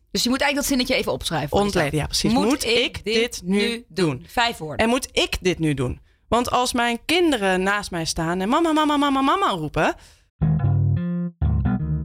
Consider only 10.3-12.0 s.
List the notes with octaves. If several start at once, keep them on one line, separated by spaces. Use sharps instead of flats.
D#1 D2 D#3 G#3
G2 C#3
F3
D2 G#2
B1 G3 B3
D2 D#3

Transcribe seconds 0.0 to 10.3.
dus je moet eigenlijk dat zinnetje even opschrijven. Ontleden, ja precies. Moet, ik dit nu doen? Vijf woorden. En moet ik dit nu doen? Want als mijn kinderen naast mij staan en mama, mama, mama, mama roepen.